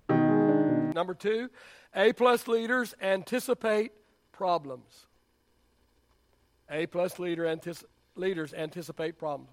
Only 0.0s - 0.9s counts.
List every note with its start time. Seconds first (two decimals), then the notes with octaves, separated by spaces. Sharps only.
0.09 B2 D#3
0.28 G#3
0.48 D4
0.68 B2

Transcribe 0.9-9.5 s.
Number two, A plus leaders anticipate problems. A plus leader antici- leaders anticipate problems.